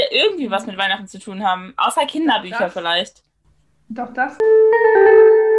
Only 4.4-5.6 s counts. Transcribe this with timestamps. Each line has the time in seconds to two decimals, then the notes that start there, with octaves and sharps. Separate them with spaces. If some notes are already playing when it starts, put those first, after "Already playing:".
Already playing: A4
4.73 A#4
4.84 A4
4.95 G4
5.06 A4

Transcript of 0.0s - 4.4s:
da irgendwie was mit Weihnachten zu tun haben. Außer Kinderbücher Das- vielleicht. Doch, das